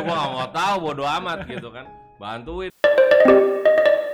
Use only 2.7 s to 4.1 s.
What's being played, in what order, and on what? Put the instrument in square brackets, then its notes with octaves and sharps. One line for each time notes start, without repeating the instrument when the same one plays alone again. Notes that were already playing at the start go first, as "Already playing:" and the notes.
[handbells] D5
C5
D5
D#5
C4 G4 D5
D#5
D#5
D5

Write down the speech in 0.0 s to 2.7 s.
gue gak mau tahu bodo amat gitu kan. Bantuin